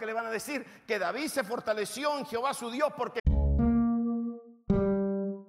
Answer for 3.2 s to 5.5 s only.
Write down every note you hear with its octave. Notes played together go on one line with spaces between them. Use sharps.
C#2
A#3
G3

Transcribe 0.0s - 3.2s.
le van a decir? Que David se fortaleció en Jehová su Dios porque